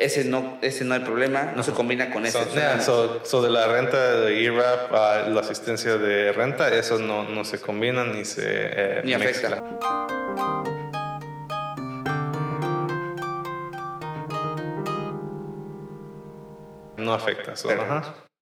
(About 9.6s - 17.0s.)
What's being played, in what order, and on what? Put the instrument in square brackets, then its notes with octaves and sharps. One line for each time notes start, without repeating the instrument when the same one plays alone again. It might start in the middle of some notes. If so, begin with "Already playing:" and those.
Already playing: [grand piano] A#3
A#3
[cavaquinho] G5 C6 D#6
[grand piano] D4
[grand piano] C4 [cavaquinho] C5
[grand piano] G3
[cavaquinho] G5 C6 D#6
[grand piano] D#3
[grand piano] D3 [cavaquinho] A#4
[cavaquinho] D#5 G#5
A#4
D#5 G#5
[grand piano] C3 [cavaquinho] D5
[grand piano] D3 [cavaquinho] G5 D6
[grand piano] D#3 [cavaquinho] D5
[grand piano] D#3
[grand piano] F3 [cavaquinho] G5 D6
[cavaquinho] C5
G5 D6
C5
G5 D6
[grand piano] D#3 [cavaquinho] D#4
[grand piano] D3
[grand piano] D#3 [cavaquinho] G#4 D#5
[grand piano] D#3
[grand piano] F3 [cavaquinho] D#4
[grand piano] G3
[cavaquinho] G#4 D#5
[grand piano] G#3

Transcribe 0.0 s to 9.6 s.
Ese no ese no hay problema, no se combina con ese. So, de la renta de IRAP a la asistencia de renta, eso no, no se combina ni se eh, ni afecta.